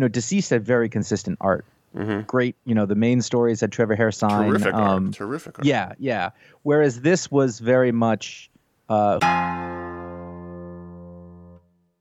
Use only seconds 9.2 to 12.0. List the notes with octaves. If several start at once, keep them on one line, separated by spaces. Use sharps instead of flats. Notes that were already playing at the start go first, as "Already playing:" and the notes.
F2 F3 G#5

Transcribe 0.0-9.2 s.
know, DCeased had very consistent art. Great, you know, the main stories had Trevor Hairsine. Terrific um. Terrific art. yeah, yeah. Whereas this was very much uh,